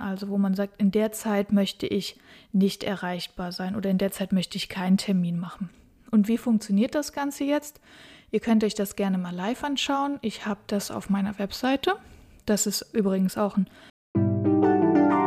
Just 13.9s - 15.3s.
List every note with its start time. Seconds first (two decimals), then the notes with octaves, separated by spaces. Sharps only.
14.15 G#2 B2 G3 E4
14.44 G3 D#4 G4
14.62 F#4 G4 A4 F#5 A5
14.81 E3 E4
14.95 D4 G4 F5 A5
15.10 F#5 A#5 C6 D6